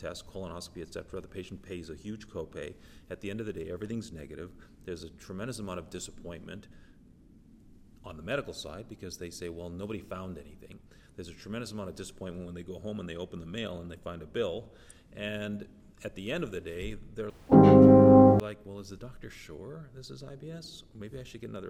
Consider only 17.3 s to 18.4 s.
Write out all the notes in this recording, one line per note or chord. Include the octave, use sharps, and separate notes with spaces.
G#1 G#2 D#3 G3 C4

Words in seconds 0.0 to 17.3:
tests, colonoscopy, etc. The patient pays a huge copay. At the end of the day, everything's negative. There's a tremendous amount of disappointment. on the medical side because they say, well, nobody found anything. There's a tremendous amount of disappointment when they go home and they open the mail and they find a bill. And at the end of the day, they're